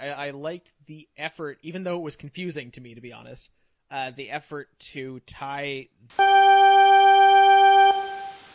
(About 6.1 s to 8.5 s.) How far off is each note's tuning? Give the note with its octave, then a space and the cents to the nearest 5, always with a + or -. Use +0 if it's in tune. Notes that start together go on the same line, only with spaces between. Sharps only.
G4 +0 G5 +0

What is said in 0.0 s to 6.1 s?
I, I liked the effort, even though it was confusing to me, to be honest, uh, the effort to tie